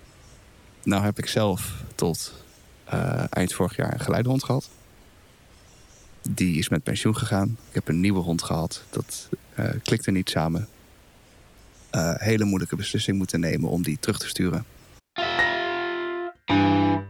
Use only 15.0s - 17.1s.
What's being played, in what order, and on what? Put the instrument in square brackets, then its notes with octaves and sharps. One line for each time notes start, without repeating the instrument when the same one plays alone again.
[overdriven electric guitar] F4 E5
[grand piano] A#6
[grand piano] G2 [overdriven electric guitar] E3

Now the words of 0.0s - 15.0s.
Nou heb ik zelf tot eh, eind vorig jaar een geleidehond gehad. Die is met pensioen gegaan. Ik heb een nieuwe hond gehad. Dat eh, klikte niet samen. Eh, hele moeilijke beslissing moeten nemen om die terug te sturen.